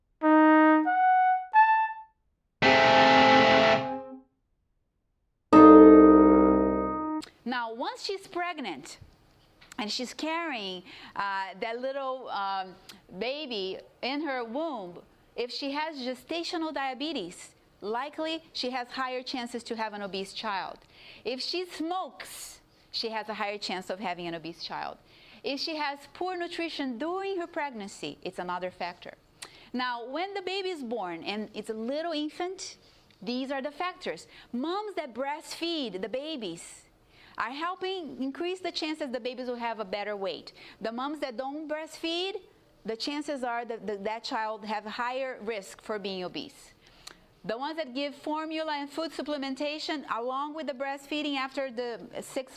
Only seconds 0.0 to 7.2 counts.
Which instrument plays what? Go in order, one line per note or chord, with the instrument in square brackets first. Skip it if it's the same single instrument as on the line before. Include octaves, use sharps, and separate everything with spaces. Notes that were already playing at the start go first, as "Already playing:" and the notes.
[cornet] D#4
F#5
A5
[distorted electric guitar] C3 A3 [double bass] C4 [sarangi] G#4
[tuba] C2 [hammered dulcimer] D#4 [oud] F4 A4